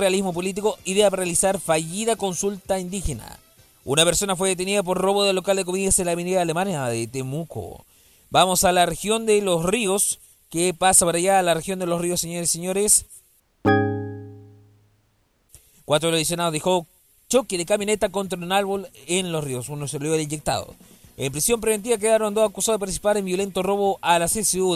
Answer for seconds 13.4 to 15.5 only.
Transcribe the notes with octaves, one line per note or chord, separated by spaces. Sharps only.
G#2 C#4 G#4 G5 G#6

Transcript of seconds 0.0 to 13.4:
realismo político idea para realizar fallida consulta indígena. Una persona fue detenida por robo de local de comidas en la avenida Alemania de Temuco. Vamos a la región de los ríos. ¿Qué pasa para allá? La región de los ríos, señores y señores.